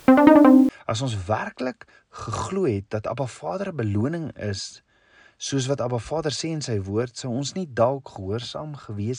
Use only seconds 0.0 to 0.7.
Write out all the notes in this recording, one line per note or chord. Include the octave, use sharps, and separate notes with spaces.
C4
D4
D#4
D4
C4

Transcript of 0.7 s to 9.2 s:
as ons werklik geglo het dat Abba Vader 'n beloning is, soos wat Abba Vader sê in sy woord, sou ons nie dalk gehoorsaam gewees